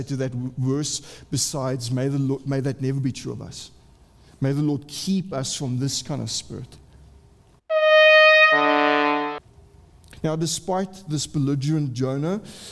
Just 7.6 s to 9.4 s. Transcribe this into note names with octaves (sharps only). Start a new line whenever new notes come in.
D#5
D3